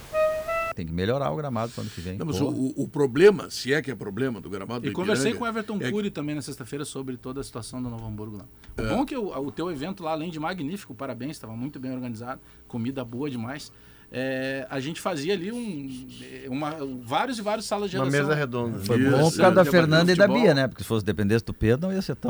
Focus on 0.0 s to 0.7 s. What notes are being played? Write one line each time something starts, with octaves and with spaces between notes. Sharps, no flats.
D#5
E5